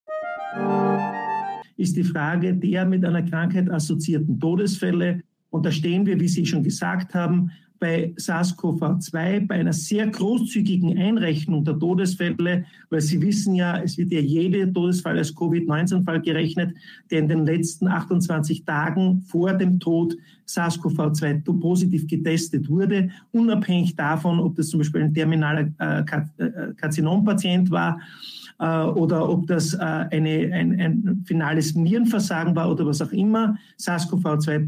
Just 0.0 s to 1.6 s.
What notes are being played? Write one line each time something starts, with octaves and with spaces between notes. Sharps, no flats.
D#5
F5
G5
D3 G3 A#3 G#5
A5
G#5
A5
A#5
A5
G5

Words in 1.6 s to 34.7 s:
ist die Frage der mit einer Krankheit assoziierten Todesfälle. Und da stehen wir, wie Sie schon gesagt haben, bei SARS-CoV-2 bei einer sehr großzügigen Einrechnung der Todesfälle, weil Sie wissen ja, es wird ja jeder Todesfall als Covid-19-Fall gerechnet, der in den letzten 28 Tagen vor dem Tod SARS-CoV-2 positiv getestet wurde, unabhängig davon, ob das zum Beispiel ein terminaler äh, äh Karzinompatient war äh, oder ob das eine, ein, ein finales Nierenversagen war oder was auch immer, SARS-CoV-2